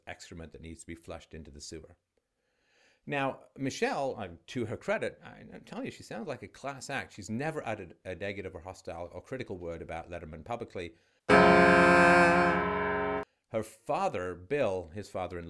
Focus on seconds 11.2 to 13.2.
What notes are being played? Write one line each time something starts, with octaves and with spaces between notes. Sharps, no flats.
C#2 F#2 F3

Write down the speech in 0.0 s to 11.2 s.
excrement that needs to be flushed into the sewer. Now, Michelle, uh, to her credit, I'm telling you, she sounds like a class act. She's never uttered a negative or hostile or critical word about Letterman publicly.